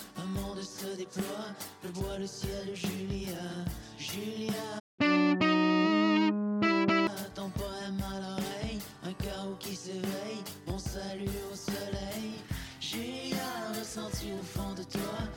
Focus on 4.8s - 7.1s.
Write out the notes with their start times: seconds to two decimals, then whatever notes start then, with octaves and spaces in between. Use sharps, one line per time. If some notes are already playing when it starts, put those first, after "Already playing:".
5.00 F#3 D4
5.41 D#4
5.81 G#3
6.62 G3 E4
6.89 E4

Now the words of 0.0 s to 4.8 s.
un monde se déploie. Je vois le ciel de Julia. Julia,